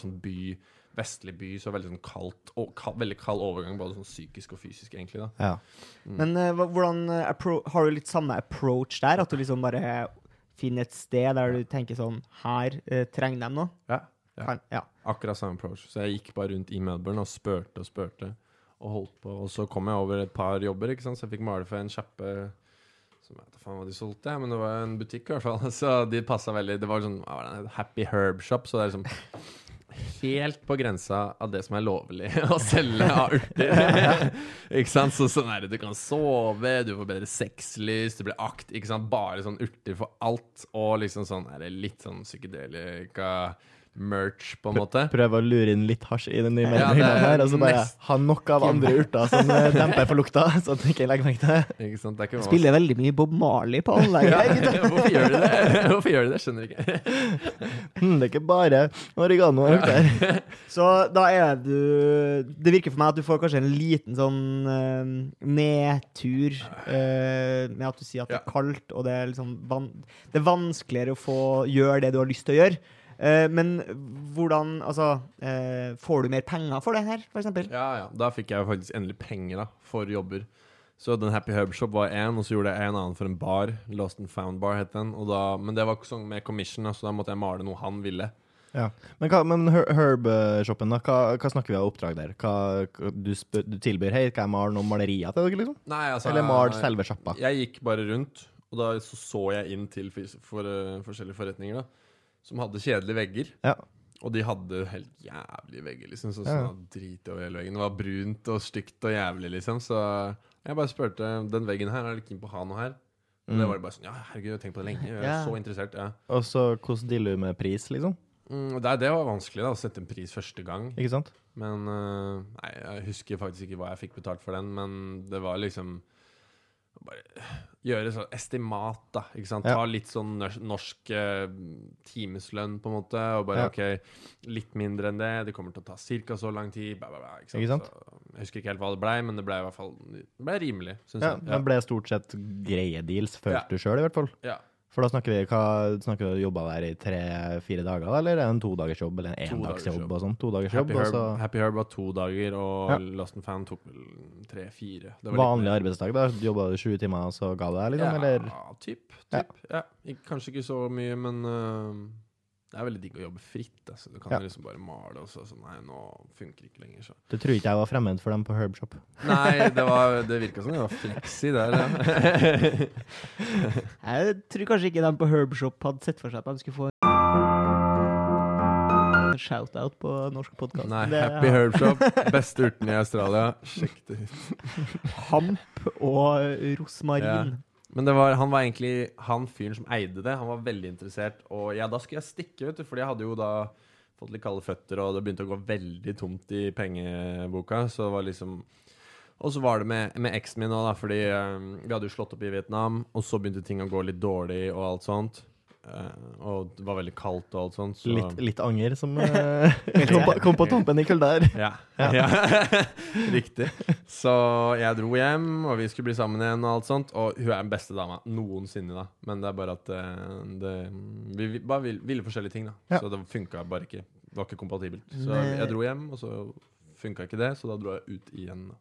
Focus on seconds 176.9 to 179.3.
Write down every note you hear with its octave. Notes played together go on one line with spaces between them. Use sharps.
F2 D6
F3
F2
F2
F3
F2
F3 D#6
F6